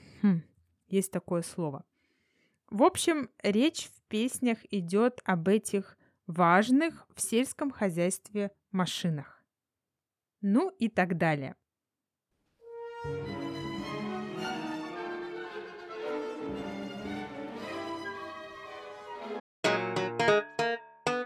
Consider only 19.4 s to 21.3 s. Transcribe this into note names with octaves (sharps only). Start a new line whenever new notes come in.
A#2 F#3 G#3
F#3
A#3
G#3
A#3
B3